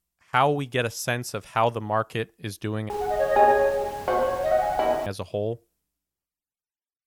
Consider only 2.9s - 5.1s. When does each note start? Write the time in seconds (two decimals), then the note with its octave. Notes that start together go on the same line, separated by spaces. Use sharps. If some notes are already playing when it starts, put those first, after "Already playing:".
Already playing: G#4
3.00 F#5
3.10 D#5
3.19 C#5
3.28 D#5
3.36 G#4 C#5
4.07 F#4 C5
4.26 C#5
4.43 D#5
4.51 F#5
4.61 G#5
4.70 F#5
4.79 E4 D#5